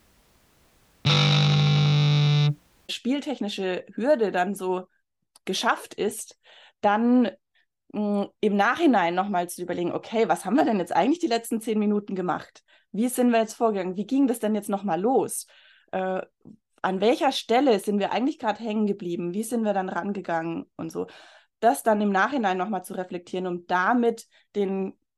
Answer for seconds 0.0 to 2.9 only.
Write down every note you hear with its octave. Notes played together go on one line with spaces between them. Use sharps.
D3 B4